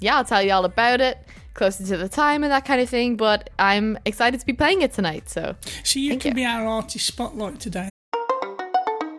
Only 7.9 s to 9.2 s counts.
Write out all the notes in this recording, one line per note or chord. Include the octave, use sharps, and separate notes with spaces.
A#4
C5
G3
F#4
F#5
A4
D#4